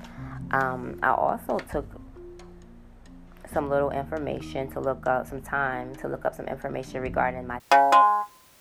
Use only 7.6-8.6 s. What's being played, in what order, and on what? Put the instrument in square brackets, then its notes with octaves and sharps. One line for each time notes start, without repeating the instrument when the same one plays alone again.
[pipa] C#3
G#3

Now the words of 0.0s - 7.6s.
Um, I also took some little information to look up some time to look up some information regarding my